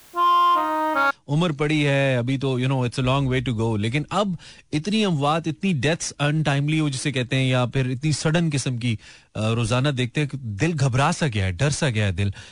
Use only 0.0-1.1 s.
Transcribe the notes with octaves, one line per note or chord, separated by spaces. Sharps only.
F4
D#4
C#4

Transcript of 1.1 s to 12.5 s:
उम्र पड़ी है अभी तो you know it's a long way to go लेकिन अब इतनी अमवात इतनी डेथ्स अनटाइमली हो जिसे कहते हैं या फिर इतनी सडन किस्म की रोज़ाना देखते हैं दिल घबरा सा गया है डर सा गया है दिल।